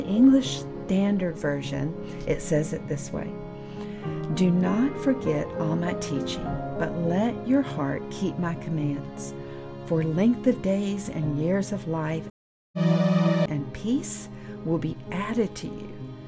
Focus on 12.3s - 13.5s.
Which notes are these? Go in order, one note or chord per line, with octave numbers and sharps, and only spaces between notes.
E3 F#3 D5 D#5